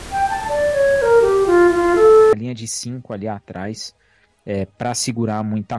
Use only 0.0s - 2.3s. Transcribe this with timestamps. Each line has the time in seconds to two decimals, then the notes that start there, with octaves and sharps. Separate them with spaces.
0.12 G5
0.30 A5
0.48 D5
0.73 C#5
0.98 C#5
1.02 A#4
1.22 G4
1.47 F4
1.71 F4
1.96 A4